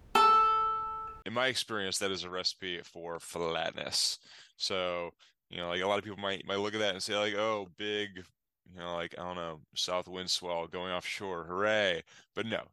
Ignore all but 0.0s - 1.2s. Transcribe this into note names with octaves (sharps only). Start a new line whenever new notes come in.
A4